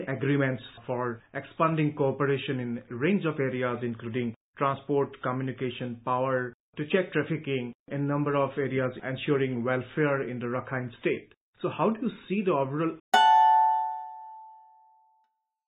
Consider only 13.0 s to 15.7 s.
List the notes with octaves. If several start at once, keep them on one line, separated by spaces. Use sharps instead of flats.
F#5 A5